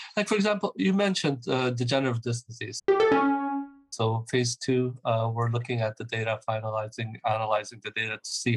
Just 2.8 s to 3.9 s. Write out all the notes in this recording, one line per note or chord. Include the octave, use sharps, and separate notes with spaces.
G4
A4
C#4